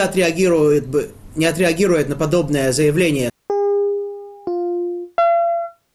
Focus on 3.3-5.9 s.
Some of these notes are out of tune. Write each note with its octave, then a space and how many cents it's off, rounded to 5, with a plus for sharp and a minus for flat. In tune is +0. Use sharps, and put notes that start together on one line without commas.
G#4 -45
F4 +5
F5 -45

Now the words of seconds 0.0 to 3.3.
отреагирует, бы, не отреагирует на подобное заявление